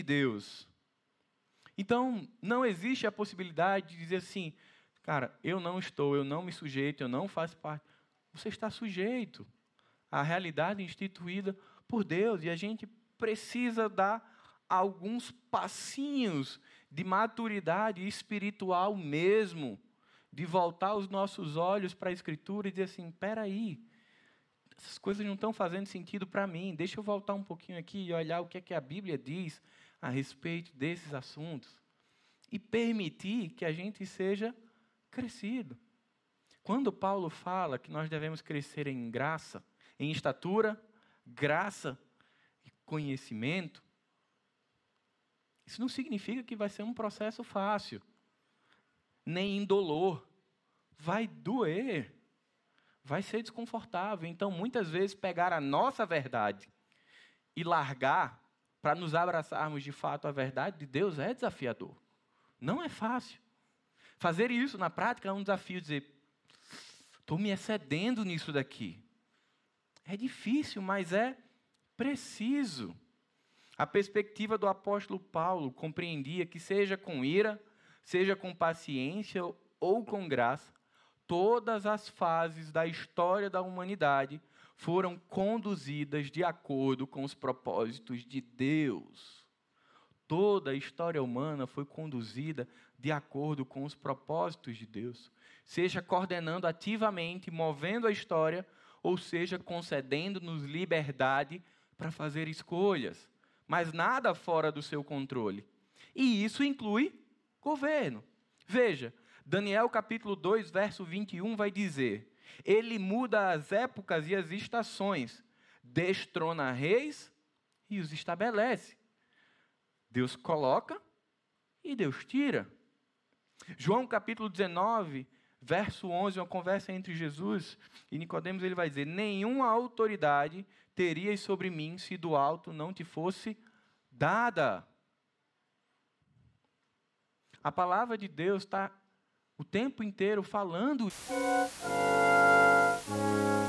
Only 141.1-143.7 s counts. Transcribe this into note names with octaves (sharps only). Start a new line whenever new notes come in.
C#4 B4 C5 F#5
G1 C#4 A4 B4 F5
G#2 C#4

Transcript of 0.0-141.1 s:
Deus. Então, não existe a possibilidade de dizer assim, cara, eu não estou, eu não me sujeito, eu não faço parte. Você está sujeito à realidade instituída por Deus. E a gente precisa dar alguns passinhos de maturidade espiritual mesmo, de voltar os nossos olhos para a Escritura e dizer assim: espera aí, essas coisas não estão fazendo sentido para mim. Deixa eu voltar um pouquinho aqui e olhar o que é que a Bíblia diz a respeito desses assuntos e permitir que a gente seja crescido. Quando Paulo fala que nós devemos crescer em graça, em estatura, graça e conhecimento, isso não significa que vai ser um processo fácil, nem indolor. Vai doer, vai ser desconfortável. Então, muitas vezes, pegar a nossa verdade e largar para nos abraçarmos de fato à verdade de Deus é desafiador. Não é fácil. Fazer isso na prática é um desafio, dizer, estou me excedendo nisso daqui. É difícil, mas é preciso. A perspectiva do apóstolo Paulo compreendia que, seja com ira, seja com paciência ou com graça, todas as fases da história da humanidade foram conduzidas de acordo com os propósitos de Deus. Toda a história humana foi conduzida de acordo com os propósitos de Deus, seja coordenando ativamente, movendo a história ou seja, concedendo-nos liberdade para fazer escolhas, mas nada fora do seu controle. E isso inclui governo. Veja, Daniel capítulo 2, verso 21 vai dizer: Ele muda as épocas e as estações, destrona reis e os estabelece. Deus coloca e Deus tira. João capítulo 19 verso 11, uma conversa entre Jesus e Nicodemos, ele vai dizer: "Nenhuma autoridade terias sobre mim se do alto não te fosse dada". A palavra de Deus está o tempo inteiro falando